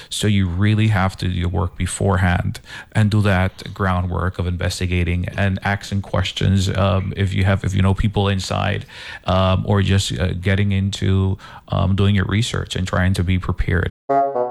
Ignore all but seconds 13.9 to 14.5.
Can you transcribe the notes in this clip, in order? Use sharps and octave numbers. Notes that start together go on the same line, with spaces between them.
C#3
B2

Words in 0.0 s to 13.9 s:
So you really have to do your work beforehand and do that groundwork of investigating and asking questions. Um, if you have, if you know people inside, um, or just uh, getting into um, doing your research and trying to be prepared